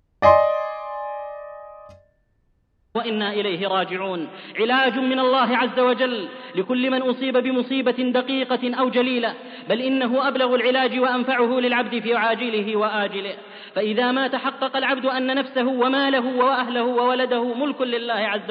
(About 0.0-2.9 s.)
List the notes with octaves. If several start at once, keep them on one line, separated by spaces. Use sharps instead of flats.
D5 D#5 G#5 C6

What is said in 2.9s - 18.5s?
وإنا إليه راجعون. علاج من الله عز وجل لكل من أصيب بمصيبة دقيقة أو جليلة. بل إنه أبلغ العلاج وأنفعه للعبد في عاجله وآجله. فإذا ما تحقق العبد أن نفسه وماله وأهله وولده ملك لله عز